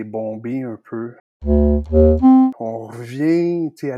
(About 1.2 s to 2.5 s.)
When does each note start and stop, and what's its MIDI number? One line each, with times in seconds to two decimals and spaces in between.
1.45 1.77 38
1.89 2.14 39
2.22 2.46 60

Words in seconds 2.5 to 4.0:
On revient, tu sais, à